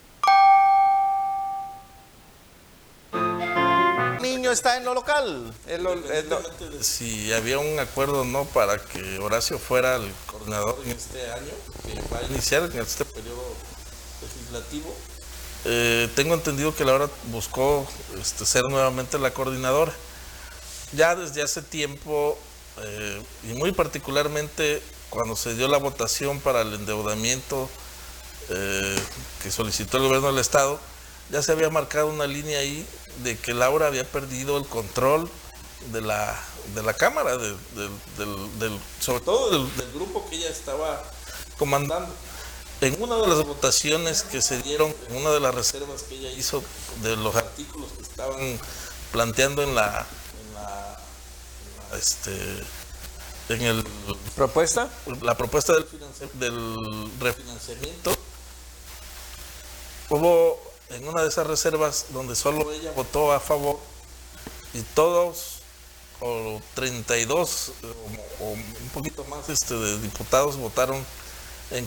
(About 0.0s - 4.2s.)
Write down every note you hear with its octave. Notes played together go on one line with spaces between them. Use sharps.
G5 D6
A2 F3 A3 D#6
F5
A2 C#3 F3 F4
F#3
A1 B2 B3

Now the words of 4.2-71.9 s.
Niño está en lo local. Si había un acuerdo o no para que Horacio fuera el coordinador en este año, que va a iniciar en este periodo legislativo, eh, tengo entendido que Laura buscó este, ser nuevamente la coordinadora. Ya desde hace tiempo, eh, y muy particularmente cuando se dio la votación para el endeudamiento eh, que solicitó el gobierno del estado, ya se había marcado una línea ahí de que Laura había perdido el control de la, de la Cámara, de- del- del- del- sobre todo del, del grupo que ella estaba comandando. En una de las votaciones que se dieron, en una de las reservas que ella hizo de los artículos que estaban planteando en la, en la, en la, este, en el ¿Propuesta? la propuesta del, del refinanciamiento, hubo en una de esas reservas donde solo ella votó a favor y todos, o 32 eh, o, o un poquito más este, de diputados votaron en